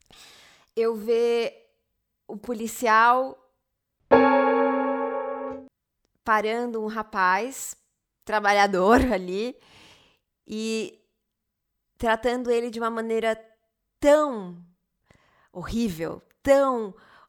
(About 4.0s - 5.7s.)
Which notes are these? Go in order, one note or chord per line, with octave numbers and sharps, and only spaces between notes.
C4 A4 A#4 C#5 G#5 A5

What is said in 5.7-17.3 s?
parando um rapaz trabalhador ali e tratando ele de uma maneira tão horrível, tão